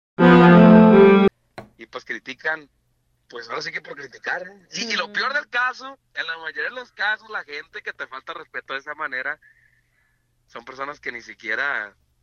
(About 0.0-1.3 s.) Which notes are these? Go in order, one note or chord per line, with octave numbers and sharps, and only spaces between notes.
F3 B3
A3
G3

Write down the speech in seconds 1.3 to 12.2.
y pues critican, pues ahora sí que por criticar. Y, y lo peor del caso, en la mayoría de los casos, la gente que te falta respeto de esa manera son personas que ni siquiera